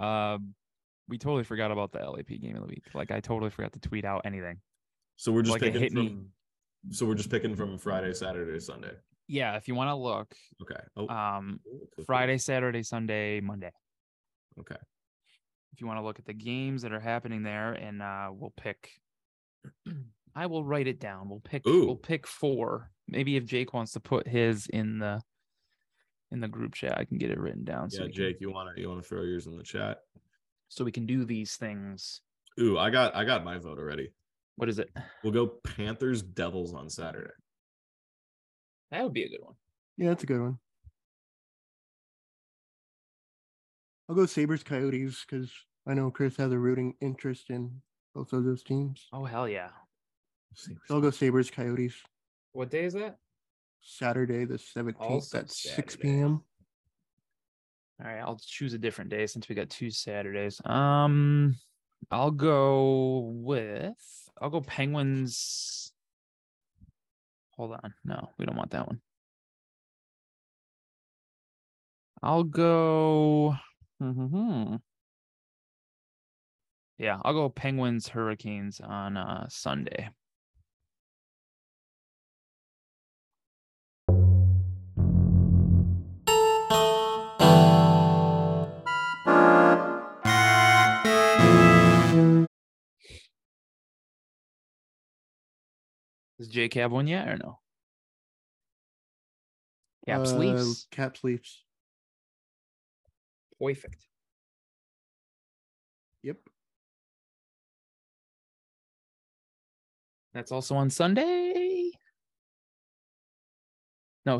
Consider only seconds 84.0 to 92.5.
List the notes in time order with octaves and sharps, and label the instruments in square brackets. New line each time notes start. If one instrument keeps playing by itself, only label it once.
[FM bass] F#2
[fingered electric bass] F#1 F2
[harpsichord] A4 A#5
A3 D#5
G2 D3 E3 G3 A3 B3
[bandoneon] B5 F6
F3 G#3 A#3 C#4 D4 F4
[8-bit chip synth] A2 C6 A#6 [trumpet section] A3 F4 F#5
[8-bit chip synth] A3 A#6 [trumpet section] G#4 E5
[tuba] F2 [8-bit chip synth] A#2 E3
[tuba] E3